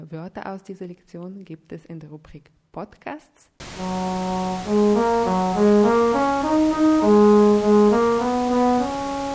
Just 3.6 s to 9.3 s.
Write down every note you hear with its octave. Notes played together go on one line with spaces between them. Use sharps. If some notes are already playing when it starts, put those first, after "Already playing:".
F#3
G#3
A#3
F#3
G#3
A#3
C#4
D#4
D#4
G#3
G#3
A#3
B3
B3
C#4